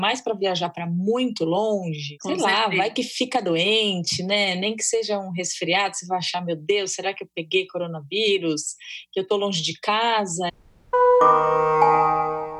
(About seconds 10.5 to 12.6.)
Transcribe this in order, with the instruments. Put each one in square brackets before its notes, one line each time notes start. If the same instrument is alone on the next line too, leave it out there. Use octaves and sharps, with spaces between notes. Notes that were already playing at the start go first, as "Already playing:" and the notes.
[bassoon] B4
[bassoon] D#3 [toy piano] D6
[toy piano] G#5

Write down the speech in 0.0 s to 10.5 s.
mais para viajar para muito longe. Com sei certeza. lá, vai que fica doente, né? Nem que seja um resfriado, você vai achar, meu Deus, será que eu peguei coronavírus? Que eu tô longe de casa